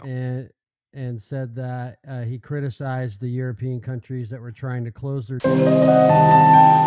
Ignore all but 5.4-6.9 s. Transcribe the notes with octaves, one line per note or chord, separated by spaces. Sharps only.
C2 C3 D#3 C5
D#5
D#5
F#5
C2 C3 D#3 A5
A5
G5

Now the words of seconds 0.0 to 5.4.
and and said that uh, he criticized the European countries that were trying to close their